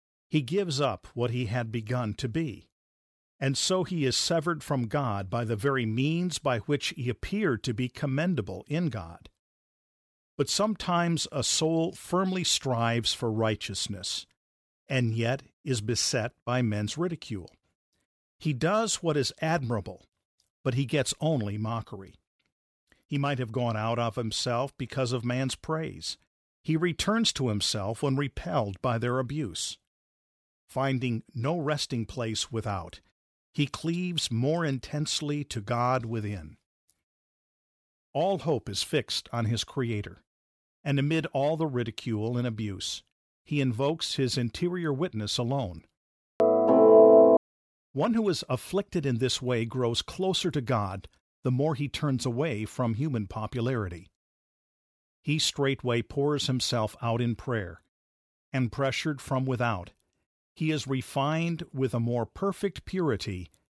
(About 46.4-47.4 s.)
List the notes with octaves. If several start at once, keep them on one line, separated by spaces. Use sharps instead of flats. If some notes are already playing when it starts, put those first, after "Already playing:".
Already playing: A2 F#3 B3 E4
C3 E3 A3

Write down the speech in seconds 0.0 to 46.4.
he gives up what he had begun to be, and so he is severed from God by the very means by which he appeared to be commendable in God. But sometimes a soul firmly strives for righteousness, and yet is beset by men's ridicule. He does what is admirable, but he gets only mockery. He might have gone out of himself because of man's praise. He returns to himself when repelled by their abuse. Finding no resting place without, he cleaves more intensely to God within. All hope is fixed on his Creator, and amid all the ridicule and abuse, he invokes his interior witness alone.